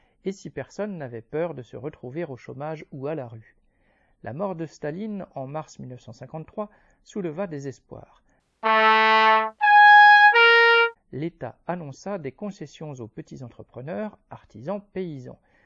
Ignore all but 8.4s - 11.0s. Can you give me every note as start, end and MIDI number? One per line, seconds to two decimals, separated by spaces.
8.64 9.45 57
9.63 10.28 80
10.34 10.83 70